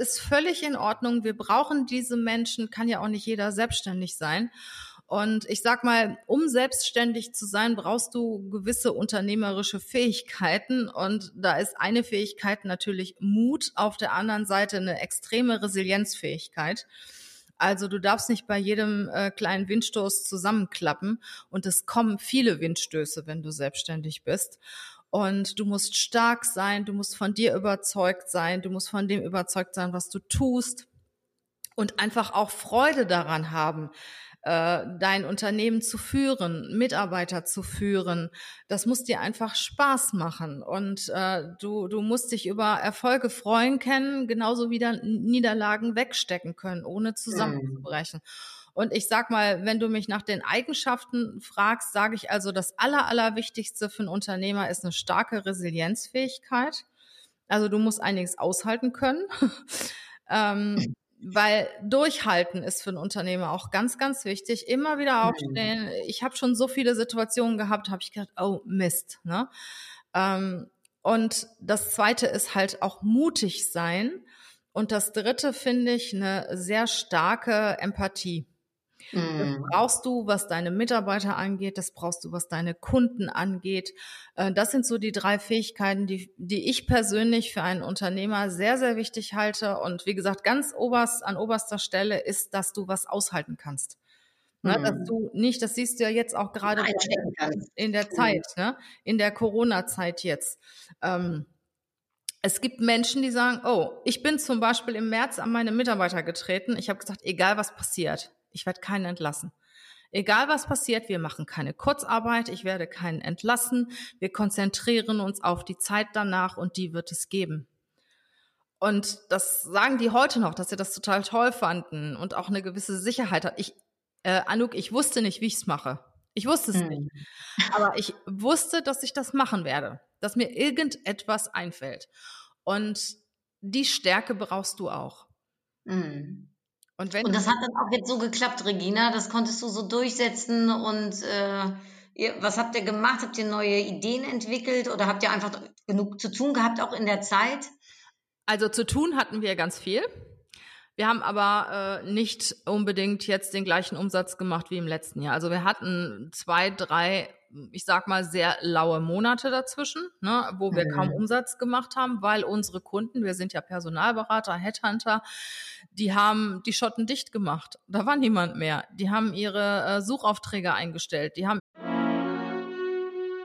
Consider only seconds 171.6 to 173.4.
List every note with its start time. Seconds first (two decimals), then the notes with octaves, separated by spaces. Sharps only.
171.80 F3 A#3 C#4 E4
172.25 F#4
172.69 F#4
173.12 F#4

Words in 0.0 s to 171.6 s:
ist völlig in Ordnung. Wir brauchen diese Menschen, kann ja auch nicht jeder selbstständig sein. Und ich sag mal, um selbstständig zu sein, brauchst du gewisse unternehmerische Fähigkeiten. Und da ist eine Fähigkeit natürlich Mut, auf der anderen Seite eine extreme Resilienzfähigkeit. Also du darfst nicht bei jedem äh, kleinen Windstoß zusammenklappen. Und es kommen viele Windstöße, wenn du selbstständig bist. Und du musst stark sein, du musst von dir überzeugt sein, du musst von dem überzeugt sein, was du tust. Und einfach auch Freude daran haben, äh, dein Unternehmen zu führen, Mitarbeiter zu führen. Das muss dir einfach Spaß machen und äh, du, du musst dich über Erfolge freuen können, genauso wie dann Niederlagen wegstecken können, ohne zusammenzubrechen. Und ich sag mal, wenn du mich nach den Eigenschaften fragst, sage ich also, das Aller, Allerwichtigste für einen Unternehmer ist eine starke Resilienzfähigkeit. Also du musst einiges aushalten können. ähm, weil durchhalten ist für einen Unternehmer auch ganz, ganz wichtig. Immer wieder aufstehen. Ich habe schon so viele Situationen gehabt, habe ich gedacht, oh Mist. Ne? Ähm, und das Zweite ist halt auch mutig sein. Und das Dritte finde ich eine sehr starke Empathie. Das Mhm. brauchst du, was deine Mitarbeiter angeht, das brauchst du, was deine Kunden angeht. Äh, Das sind so die drei Fähigkeiten, die, die ich persönlich für einen Unternehmer sehr, sehr wichtig halte. Und wie gesagt, ganz oberst, an oberster Stelle ist, dass du was aushalten kannst. Ne, Mhm. dass du nicht, das siehst du ja jetzt auch gerade in der Zeit, ne? in der Corona-Zeit jetzt. Ähm, es gibt Menschen, die sagen, oh, ich bin zum Beispiel im März an meine Mitarbeiter getreten. Ich habe gesagt, egal was passiert, ich werde keinen entlassen. Egal was passiert, wir machen keine Kurzarbeit, ich werde keinen entlassen. Wir konzentrieren uns auf die Zeit danach und die wird es geben. Und das sagen die heute noch, dass sie das total toll fanden und auch eine gewisse Sicherheit hat. Ich, äh, Anouk, ich wusste nicht, wie ich es mache. Ich wusste es Mhm. nicht. Aber ich wusste, dass ich das machen werde, dass mir irgendetwas einfällt. Und die Stärke brauchst du auch. Mhm. Und wenn Und das hat dann auch jetzt so geklappt, Regina. Das konntest du so durchsetzen. Und äh, ihr, was habt ihr gemacht? Habt ihr neue Ideen entwickelt oder habt ihr einfach genug zu tun gehabt, auch in der Zeit? also zu tun hatten wir ganz viel. Wir haben aber äh, nicht unbedingt jetzt den gleichen Umsatz gemacht wie im letzten Jahr. Also wir hatten zwei, drei, ich sag mal, sehr laue Monate dazwischen, ne, wo wir Mhm. kaum Umsatz gemacht haben, weil unsere Kunden, wir sind ja Personalberater, Headhunter, die haben die Schotten dicht gemacht. Da war niemand mehr. Die haben ihre äh, Suchaufträge eingestellt. Die haben